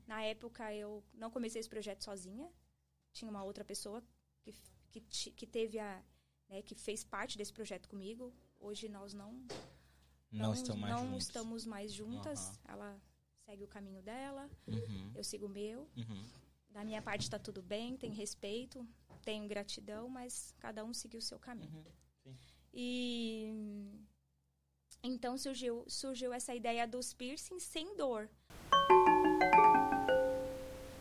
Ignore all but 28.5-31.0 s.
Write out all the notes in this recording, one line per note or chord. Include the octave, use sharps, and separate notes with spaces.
C#5 C#6
F#4 A5
D#4 A5
D#4
C#5 F#5
A5
G#4
A5
C#4
C#4
C5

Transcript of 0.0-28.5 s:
Na época eu não comecei esse projeto sozinha. Tinha uma outra pessoa que, que, que teve a. Né, que fez parte desse projeto comigo. Hoje nós não, Não, estão mais não juntos. estamos mais juntas. Ela segue o caminho dela, Uhum. eu sigo o meu. Uhum. Da minha parte está tudo bem, tem respeito, tenho gratidão, mas cada um seguiu o seu caminho. Uhum. E então surgiu, surgiu essa ideia dos piercings sem dor,